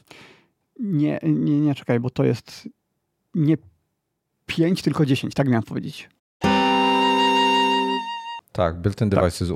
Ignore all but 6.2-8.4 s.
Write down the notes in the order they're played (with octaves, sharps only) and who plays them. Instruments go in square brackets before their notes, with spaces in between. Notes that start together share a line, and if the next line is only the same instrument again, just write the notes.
[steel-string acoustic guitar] G3 C4 B4 [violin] A#5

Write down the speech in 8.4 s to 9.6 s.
Tak, built-in tak. device tak.